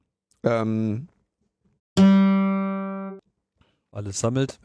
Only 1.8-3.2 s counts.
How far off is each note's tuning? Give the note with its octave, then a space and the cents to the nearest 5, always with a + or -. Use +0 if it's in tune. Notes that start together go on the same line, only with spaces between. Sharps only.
G3 -15